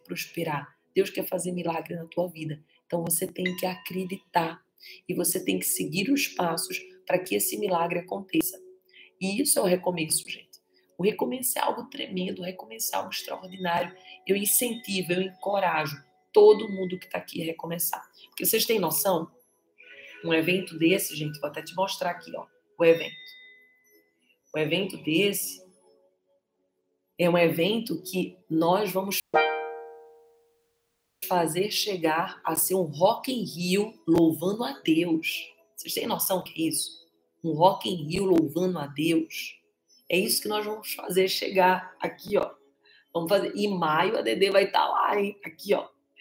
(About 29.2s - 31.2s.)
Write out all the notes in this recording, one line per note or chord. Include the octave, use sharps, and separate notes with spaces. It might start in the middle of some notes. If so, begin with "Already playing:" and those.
A#4 D#5 F5 G5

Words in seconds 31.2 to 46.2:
fazer chegar a ser um Rock in Rio louvando a Deus. Vocês têm noção que é isso? Um Rock in Rio louvando a Deus. É isso que nós vamos fazer chegar aqui, ó. Vamos fazer. Em maio a Dedê vai estar tá lá, hein? Aqui, ó.